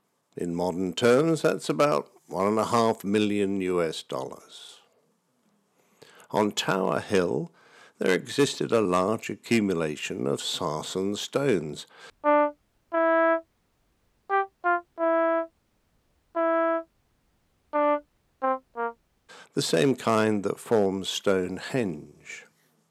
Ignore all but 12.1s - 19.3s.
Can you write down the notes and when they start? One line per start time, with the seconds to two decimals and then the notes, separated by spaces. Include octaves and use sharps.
12.25 D4
12.93 E4
14.30 G4
14.65 F4
15.00 E4
16.36 E4
17.74 D4
18.43 C4
18.77 A#3